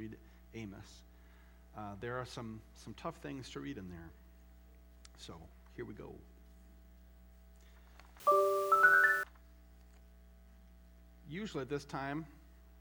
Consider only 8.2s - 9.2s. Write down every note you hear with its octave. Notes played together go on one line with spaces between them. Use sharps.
G4 D5 D6
E6
F#6
G6
A6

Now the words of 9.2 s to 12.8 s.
Usually at this time,